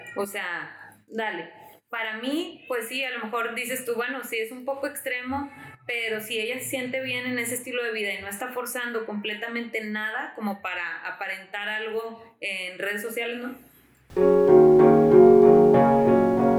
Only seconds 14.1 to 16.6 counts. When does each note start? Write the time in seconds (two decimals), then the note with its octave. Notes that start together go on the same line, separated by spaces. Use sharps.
14.17 F#3 C#4 G#4
14.48 D#3 A#3 C#4 F#4
14.79 D#3 A#3 C#4 G#4
15.11 C#3 F#3 A#3 F#4
15.26 G#4
15.42 D#3 F#3 A#3 G#4
15.73 C#3 A#3 C#4 D#5 G#5
16.05 A#2 F#3 C#4
16.37 C#3 F#3 A#3 C#4 F#5 A#5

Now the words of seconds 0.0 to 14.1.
o sea, dale. Para mí, pues sí, a lo mejor dices tú, bueno, sí es un poco extremo, pero si ella se siente bien en ese estilo de vida y no está forzando completamente nada como para aparentar algo en redes sociales, ¿no?